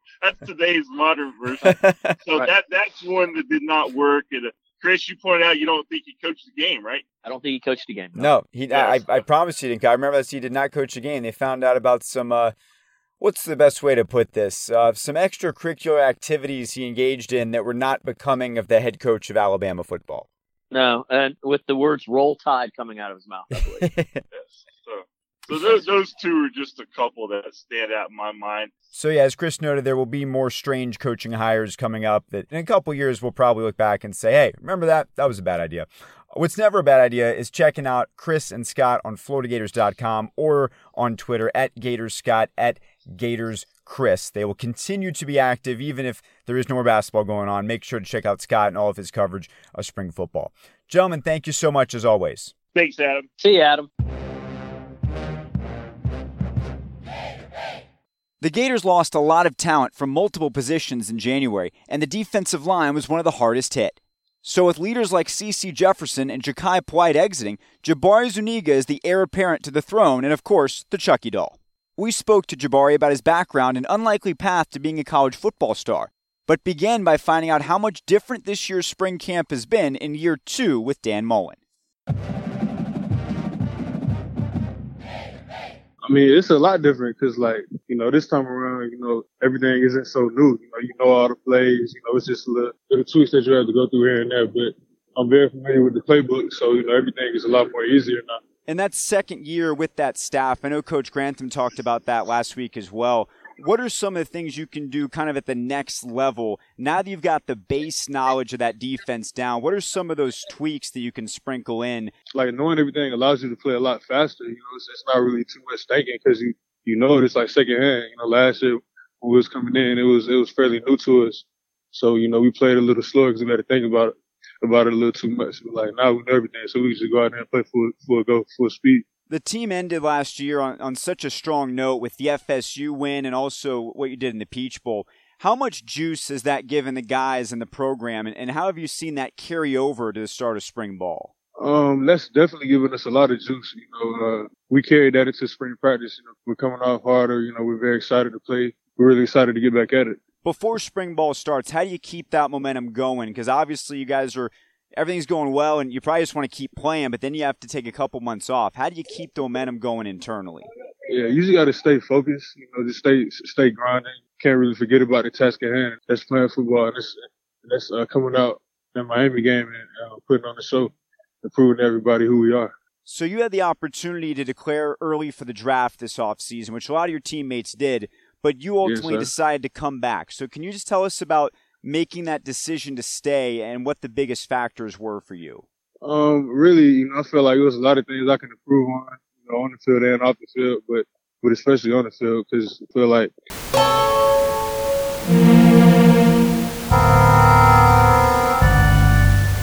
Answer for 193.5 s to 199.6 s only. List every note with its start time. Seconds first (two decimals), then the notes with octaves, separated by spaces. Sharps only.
193.74 A4 C#5
195.24 E3 F3 A#3
196.91 D1 B3 C4 A#4
198.61 G1 C#2 D5 F#5